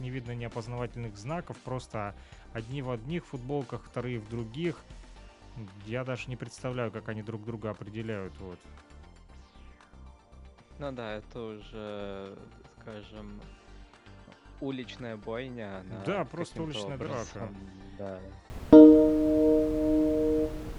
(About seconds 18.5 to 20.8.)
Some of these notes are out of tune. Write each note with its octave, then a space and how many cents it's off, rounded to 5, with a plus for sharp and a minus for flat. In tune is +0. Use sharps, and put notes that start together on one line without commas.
D#4 -20 A#4 +0 D#5 -10